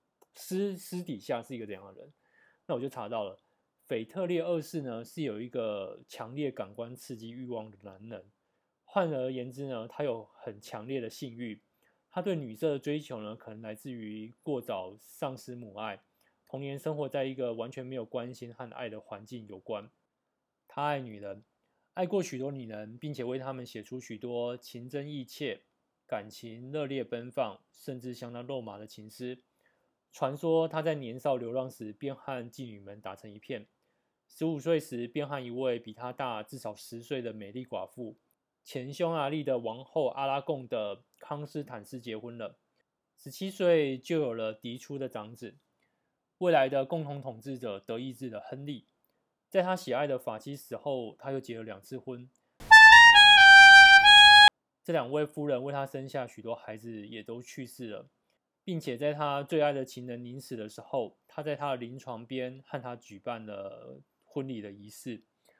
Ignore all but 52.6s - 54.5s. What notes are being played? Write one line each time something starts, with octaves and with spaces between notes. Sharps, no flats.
A5
A#5
G#5
G5
G#5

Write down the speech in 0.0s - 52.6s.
私私底下是一个怎样的人。那我就查到了，腓特烈二世呢是有一个强烈感官刺激欲望的男人。换而言之呢，他有很强烈的性欲。他对女色的追求呢，可能来自于过早丧失母爱，童年生活在一个完全没有关心和爱的环境有关。他爱女人，爱过许多女人，并且为他们写出许多情真意切、感情热烈奔放，甚至相当肉麻的情诗。传说他在年少流浪时便和妓女们打成一片，十五岁时便和一位比他大至少十岁的美丽寡妇，前匈牙利的王后阿拉贡的康斯坦斯结婚了。十七岁就有了嫡出的长子，未来的共同统治者德意志的亨利。在他喜爱的法妻死后，他又结了两次婚，